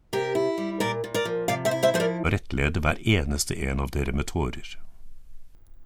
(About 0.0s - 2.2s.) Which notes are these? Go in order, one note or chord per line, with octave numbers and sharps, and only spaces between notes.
C3 G4 A#4
E4
G3
A#2 A#4 D5
A#2
A#4 D5
F3
C3 D5 F5
C5 E5
E4
C5 E5
F3 C5
A#4 D5